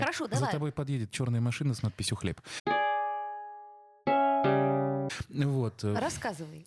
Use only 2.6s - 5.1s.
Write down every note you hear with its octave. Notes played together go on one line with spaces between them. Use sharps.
G#4 D5
C#4 E5 C#6
C#3 G3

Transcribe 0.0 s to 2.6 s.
Хорошо, За давай. тобой подъедет черная машина с надписью «Хлеб».